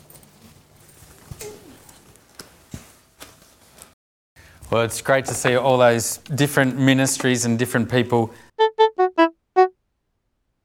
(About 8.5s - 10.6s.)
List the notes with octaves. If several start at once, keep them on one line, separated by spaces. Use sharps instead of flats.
A4
A4
F#4
E4
F#4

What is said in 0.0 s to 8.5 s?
Well, it's great to see all those different ministries and different people